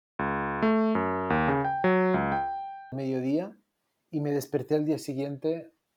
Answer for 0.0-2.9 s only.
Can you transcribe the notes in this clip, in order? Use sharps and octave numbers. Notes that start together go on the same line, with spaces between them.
C#2
A3
F#2
D#2
C#3
G5
F#3
C#2
G5